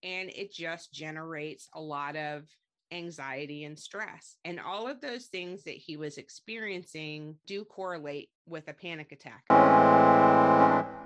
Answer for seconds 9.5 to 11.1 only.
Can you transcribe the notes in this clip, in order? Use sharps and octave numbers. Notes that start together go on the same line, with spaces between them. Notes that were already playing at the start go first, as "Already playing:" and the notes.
Already playing: A2 E3 G#3 C4 C#4
C#4
D4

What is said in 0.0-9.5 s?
And it just generates a lot of anxiety and stress. And all of those things that he was experiencing do correlate with a panic attack.